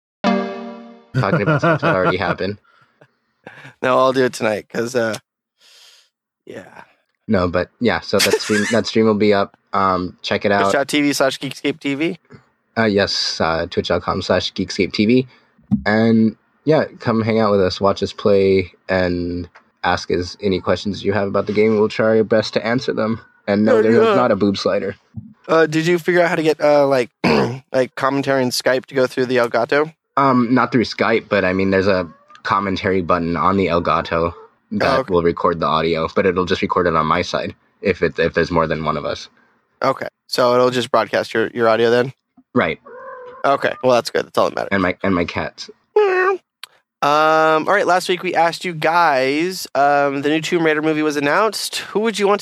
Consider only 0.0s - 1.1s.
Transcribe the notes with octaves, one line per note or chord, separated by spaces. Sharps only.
G3 A#3